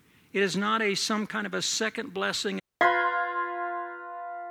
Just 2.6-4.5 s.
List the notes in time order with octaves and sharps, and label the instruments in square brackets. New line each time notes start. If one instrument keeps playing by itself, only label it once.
[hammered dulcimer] F4 B4 A#5 [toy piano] F5 [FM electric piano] C6 G#6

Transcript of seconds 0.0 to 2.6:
It is not a some kind of a second blessing.